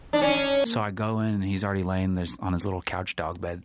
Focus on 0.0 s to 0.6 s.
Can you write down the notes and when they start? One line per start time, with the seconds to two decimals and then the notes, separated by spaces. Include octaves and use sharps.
0.13 D4
0.22 C#4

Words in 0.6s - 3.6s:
So I go in and he's already laying there's on his little couch dog bed